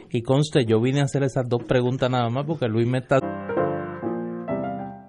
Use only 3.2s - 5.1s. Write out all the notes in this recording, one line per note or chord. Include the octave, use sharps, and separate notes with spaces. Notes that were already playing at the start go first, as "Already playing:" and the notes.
Already playing: G2 E3 G3 C5
A#4
G2 D3 F3 C5
A#2 F3
E2 C3 G3 E5
F5
G5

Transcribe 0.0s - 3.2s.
Y conste, yo vine a hacer esas dos preguntas nada más porque Luis me está